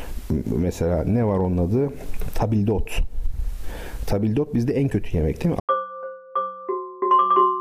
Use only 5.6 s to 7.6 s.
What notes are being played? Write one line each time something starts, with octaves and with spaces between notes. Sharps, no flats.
C5 D6
C5
C5 D6
F#4
F#4
C6
D6
D6
F#4 C6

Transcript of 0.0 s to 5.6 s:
Mesela ne var onun adı? Tabildot. Tabildot bizde en kötü yemek değil mi?